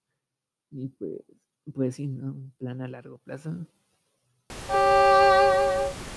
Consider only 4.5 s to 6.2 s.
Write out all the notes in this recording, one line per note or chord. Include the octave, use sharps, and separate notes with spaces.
G4 C#5